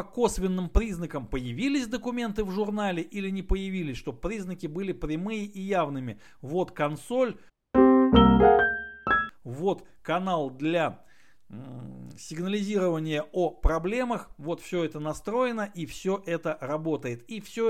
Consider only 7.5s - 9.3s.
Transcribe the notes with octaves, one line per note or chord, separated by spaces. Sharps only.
C4 G4
C2 A#3 A#4 E6 G7
G#4 A#4 F5 F#5
G6
E6 G#6